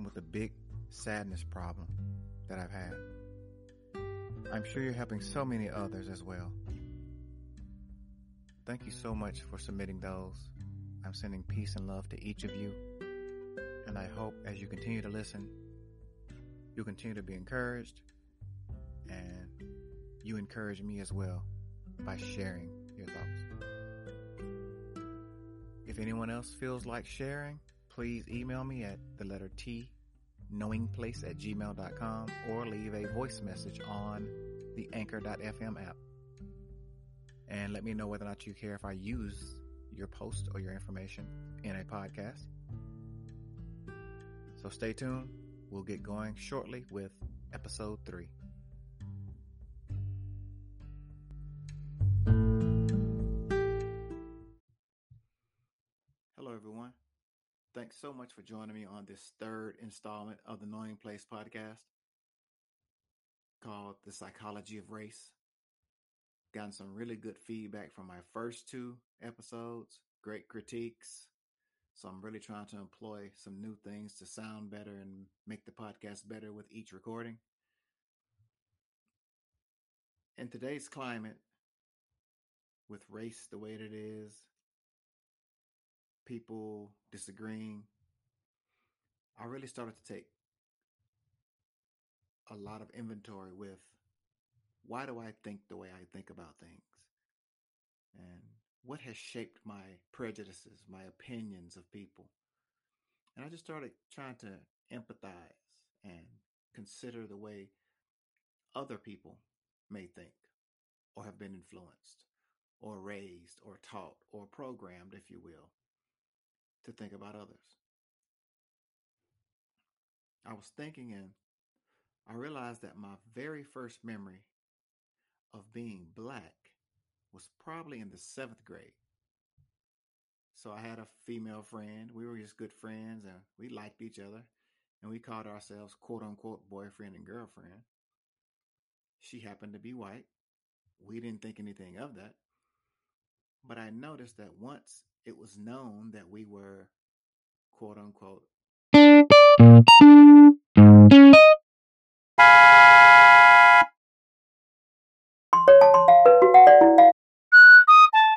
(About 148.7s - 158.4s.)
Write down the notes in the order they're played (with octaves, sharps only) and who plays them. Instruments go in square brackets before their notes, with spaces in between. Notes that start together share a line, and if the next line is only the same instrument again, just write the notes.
[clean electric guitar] D4
D5
A#2
A#5
D4
G#2
C#4
D#5
[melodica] F5 G#5 B5
[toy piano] C6
C#5
A5
C6
F5
B4
F#4
F#5
D5
E4
F5
[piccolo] F#6
D#6
A5